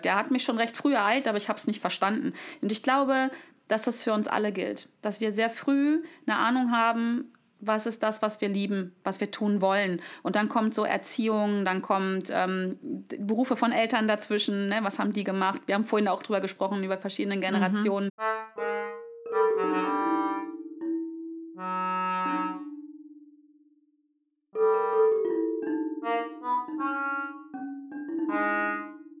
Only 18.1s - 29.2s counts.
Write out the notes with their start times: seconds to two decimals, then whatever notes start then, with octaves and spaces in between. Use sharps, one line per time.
18.20 A3
18.58 G#3 A#4
19.26 A#4
19.32 G3 A4
19.50 G4
19.57 F#3
19.64 D#4
19.70 F#3 D4
19.82 G3
19.88 D4
20.01 E4
20.07 D#4
20.81 E4
21.57 F#3
22.26 D4
22.31 D#4
24.55 G3 A4
24.74 A#4
24.93 A4
25.12 G4
25.25 F4
25.30 E4
25.62 D4
25.67 D#4
26.04 A#3
26.42 B3
26.68 D#4
26.80 C#4 D4
27.54 C#4
27.92 D4
28.08 E4
28.19 D#4
28.29 G#3 D4